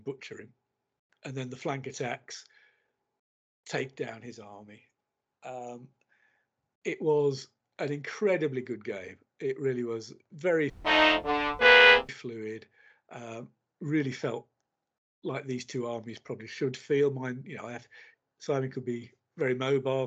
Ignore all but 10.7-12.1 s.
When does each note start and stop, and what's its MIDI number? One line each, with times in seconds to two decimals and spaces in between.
10.86 11.14 50
10.86 11.14 53
10.86 11.14 57
10.86 11.14 63
11.24 11.51 50
11.61 11.94 40
11.61 11.94 48
11.61 11.94 58
11.61 11.94 68
11.61 11.94 71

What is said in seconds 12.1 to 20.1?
fluid. Um, really felt like these two armies probably should feel. Mine, you know, I have, Simon could be very mobile.